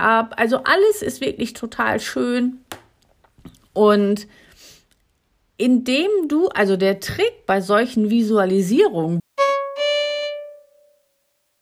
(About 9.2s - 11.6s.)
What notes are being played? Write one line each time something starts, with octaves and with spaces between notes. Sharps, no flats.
C#5
D5